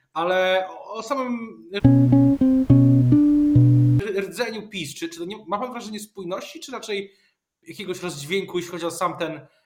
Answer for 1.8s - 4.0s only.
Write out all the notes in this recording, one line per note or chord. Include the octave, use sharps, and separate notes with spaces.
B2 C#4
C#4
C4
B2 C#4
D4
B2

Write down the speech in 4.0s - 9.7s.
rdzeniu PiS. Czy, czy nie, ma pan wrażenie spójności, czy raczej jakiegoś rozdźwięku, jeśli chodzi o sam ten